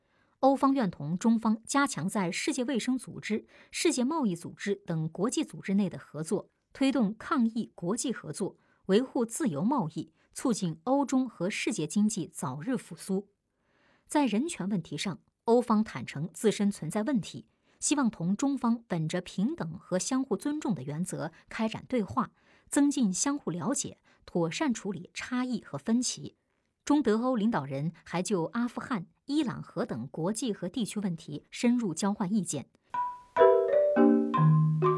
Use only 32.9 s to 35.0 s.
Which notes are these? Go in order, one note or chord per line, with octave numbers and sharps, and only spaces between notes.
B5
G4 A#4 B4 E5 B5
C#5 D5
A#3 D4 G4 C5
D#3 C6
F#4 C6 D6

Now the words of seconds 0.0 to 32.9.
欧方愿同中方加强在世界卫生组织、世界贸易组织等国际组织内的合作。推动抗疫国际合作，维护自由贸易，促进欧中和世界经济早日复苏。在人权问题上，欧方坦诚自身存在问题，希望同中方本着平等和相互尊重的原则开展对话，增进相互了解，妥善处理差异和分歧。中德欧领导人还就阿富汗、伊朗核等国际和地区问题深入交换意见。